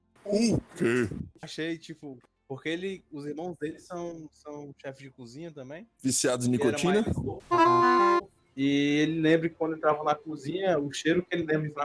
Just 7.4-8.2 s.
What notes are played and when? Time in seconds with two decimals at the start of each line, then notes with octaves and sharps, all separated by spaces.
7.51 B2 F4
7.58 E4
7.65 B2 F4
7.82 B3
7.98 G3